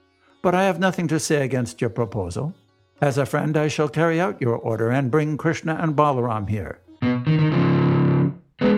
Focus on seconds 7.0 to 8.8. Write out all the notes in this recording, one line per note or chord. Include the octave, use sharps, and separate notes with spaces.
B2
D#3
D#3
C#3 F3
G#3 B3